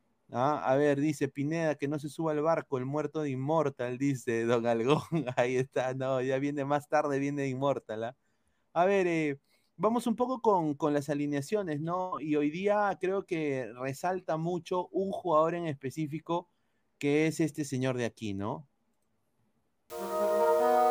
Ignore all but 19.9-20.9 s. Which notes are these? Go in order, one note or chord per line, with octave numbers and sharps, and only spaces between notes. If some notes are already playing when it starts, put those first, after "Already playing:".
Already playing: F4 A#4 D#5
G3
G#3
A#3
B3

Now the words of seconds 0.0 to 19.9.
Ah, a ver, dice Pineda, que no se suba al barco, el muerto de Immortal, dice Don Algón. Ahí está, no, ya viene más tarde, viene Immortal. ¿ah? A ver, eh, vamos un poco con, con las alineaciones, ¿no? Y hoy día creo que resalta mucho un jugador en específico, que es este señor de aquí, ¿no?